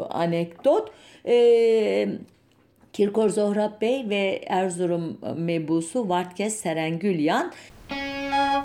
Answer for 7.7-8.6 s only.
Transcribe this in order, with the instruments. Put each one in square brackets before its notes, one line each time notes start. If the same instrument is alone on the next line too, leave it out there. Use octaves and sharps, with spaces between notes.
[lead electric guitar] C#4
[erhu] G#5